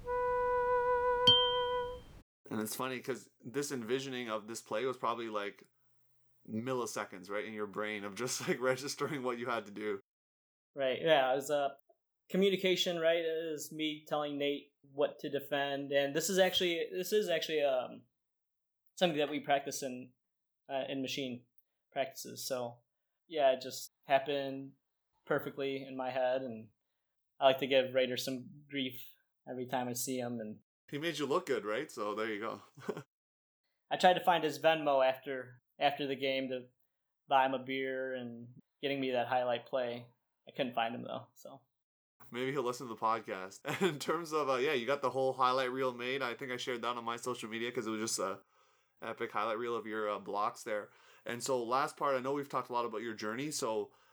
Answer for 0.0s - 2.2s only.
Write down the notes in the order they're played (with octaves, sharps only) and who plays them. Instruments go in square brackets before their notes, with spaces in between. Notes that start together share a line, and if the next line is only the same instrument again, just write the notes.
[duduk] B4
[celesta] G7